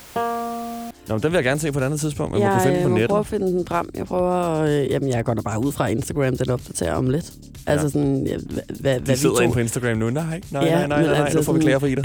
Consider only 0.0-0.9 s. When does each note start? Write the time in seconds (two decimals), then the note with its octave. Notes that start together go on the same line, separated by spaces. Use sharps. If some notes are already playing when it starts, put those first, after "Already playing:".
0.16 A#3